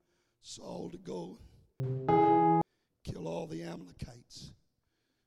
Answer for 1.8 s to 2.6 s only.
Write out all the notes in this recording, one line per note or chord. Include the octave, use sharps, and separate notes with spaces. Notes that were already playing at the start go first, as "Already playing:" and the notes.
Already playing: C3
E3 G#4
E3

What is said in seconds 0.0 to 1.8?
Saul to go